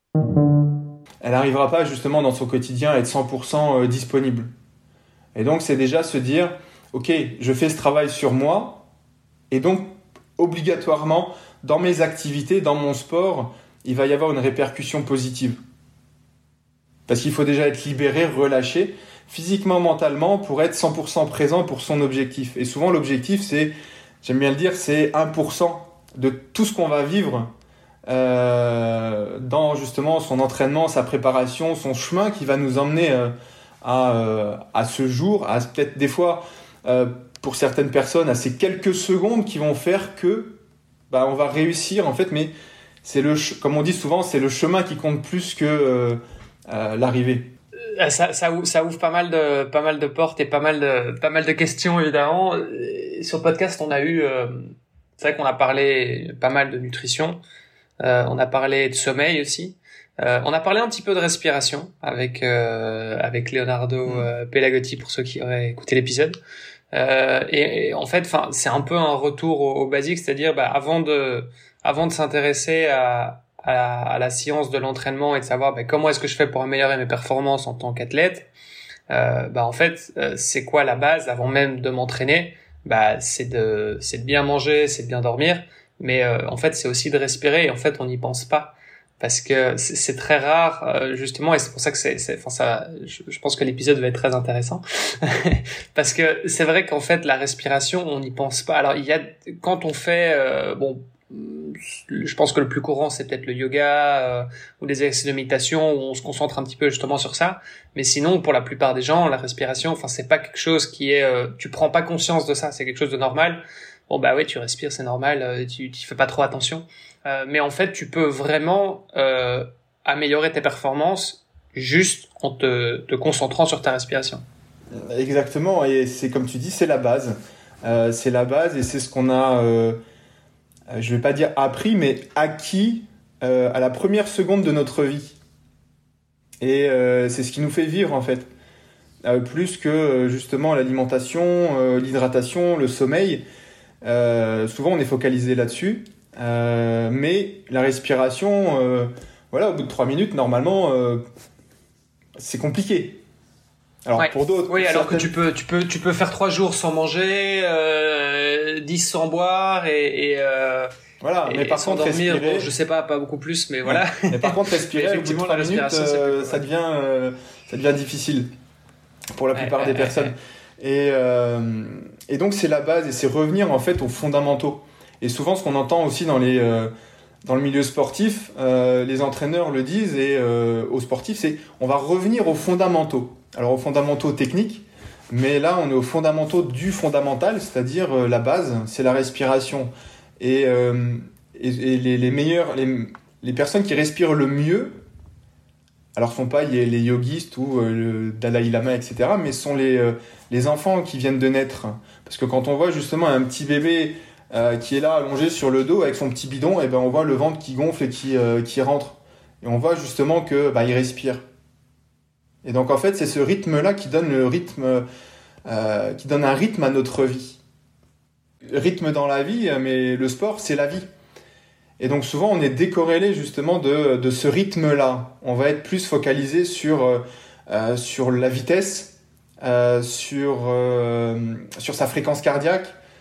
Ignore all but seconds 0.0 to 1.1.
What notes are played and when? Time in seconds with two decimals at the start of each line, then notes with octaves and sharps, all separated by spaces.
0.15 D#3
0.22 A#2
0.29 F#2
0.36 D3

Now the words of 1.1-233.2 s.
elle n'arrivera pas justement dans son quotidien à être 100% disponible. Et donc c'est déjà se dire, ok, je fais ce travail sur moi, Et donc, obligatoirement, dans mes activités, dans mon sport, il va y avoir une répercussion positive. Parce qu'il faut déjà être libéré, relâché, physiquement, mentalement, pour être 100% présent pour son objectif. Et souvent, l'objectif, c'est, j'aime bien le dire, c'est 1% de tout ce qu'on va vivre euh, dans justement son entraînement, sa préparation, son chemin qui va nous emmener euh, à, euh, à ce jour, à peut-être des fois, pour certaines personnes, à ces quelques secondes qui vont faire que bah, on va réussir en fait, mais c'est le, comme on dit souvent, c'est le chemin qui compte plus que l'arrivée. Ça, ça, ouvre pas mal de pas mal de portes et pas mal de pas mal de questions évidemment. Sur le podcast, on a eu, c'est vrai qu'on a parlé pas mal de nutrition. Euh, on a parlé de sommeil aussi. Euh, on a parlé un petit peu de respiration avec euh, avec Leonardo mm. Pelagotti pour ceux qui auraient écouté l'épisode. Et, en fait, enfin, c'est un peu un retour au, basique, c'est-à-dire bah, avant de avant de s'intéresser à, à, la science de l'entraînement et de savoir bah, comment est-ce que je fais pour améliorer mes performances en tant qu'athlète, euh, bah en fait, c'est quoi la base avant même de m'entraîner? Bah c'est de c'est de bien manger, c'est de bien dormir, mais euh, en fait c'est aussi de respirer. Et en fait on n'y pense pas. Parce que c'est très rare euh, justement et c'est pour ça que c'est enfin ça je, pense que l'épisode va être très intéressant. Parce que c'est vrai qu'en fait la respiration on n'y pense pas. Alors il y a quand on fait euh, bon je pense que le plus courant c'est peut-être le yoga ou des exercices de méditation où on se concentre un petit peu justement sur ça. Mais sinon pour la plupart des gens la respiration enfin c'est pas quelque chose qui est tu prends pas conscience de ça. C'est quelque chose de normal bon bah ouais tu respires c'est normal euh, tu tu fais pas trop attention. Euh, mais en fait tu peux vraiment euh, améliorer tes performances juste en te, concentrant sur ta respiration. Exactement et c'est comme tu dis c'est la base. C'est la base et c'est ce qu'on a je vais pas dire appris mais acquis à la première seconde de notre vie. Et c'est ce qui nous fait vivre en fait. Plus que justement l'alimentation l'hydratation le sommeil euh, souvent, on est focalisé là-dessus. Euh, mais la respiration, euh, voilà, au bout de 3 minutes, normalement, c'est compliqué. Alors pour d'autres, oui, alors que tu peux, tu peux, tu peux faire trois jours sans manger, euh, 10 sans boire et, et voilà. mais par contre, dormir, respirer, je sais pas, pas beaucoup plus, mais voilà. Mais par contre, respirer, effectivement, la respiration, ça devient, ça devient difficile pour la plupart des personnes. Et, euh, et donc c'est la base et c'est revenir en fait aux fondamentaux. Et souvent ce qu'on entend aussi dans les euh, dans le milieu sportif, euh, les entraîneurs le disent et euh, aux sportifs, c'est on va revenir aux fondamentaux. Alors aux fondamentaux techniques, mais là on est aux fondamentaux du fondamental, c'est-à-dire euh, la base, c'est la respiration. Et, euh, et, et les, les, meilleurs, les, les personnes qui respirent le mieux, alors sont pas les yogistes ou le Dalai Lama, etc., mais sont les les enfants qui viennent de naître. Parce que quand on voit justement un petit bébé euh, qui est là allongé sur le dos avec son petit bidon, et eh ben on voit le ventre qui gonfle et qui, euh, qui rentre. Et on voit justement que bah, il respire. Et donc en fait c'est ce rythme-là qui donne le rythme, euh, qui donne un rythme à notre vie. Rythme dans la vie, mais le sport c'est la vie. Et donc souvent on est décorrélé justement de, de ce rythme-là. On va être plus focalisé sur, euh, sur la vitesse, euh, sur, euh, sur sa fréquence cardiaque,